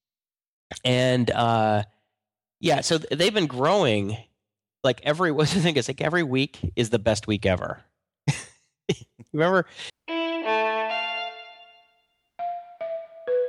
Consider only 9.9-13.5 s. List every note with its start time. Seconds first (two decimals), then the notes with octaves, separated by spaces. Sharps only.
10.08 E4
10.44 A3
10.90 F5
12.39 F5
12.81 E5
13.27 B4